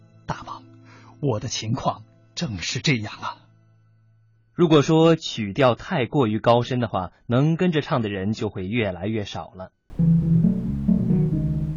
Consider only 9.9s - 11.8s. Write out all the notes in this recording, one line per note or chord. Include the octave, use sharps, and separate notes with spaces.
C#2 E3
E3
B2
F#3 A3
C#2
F#3 A3
B2
D#3 F#3
C#2 D#3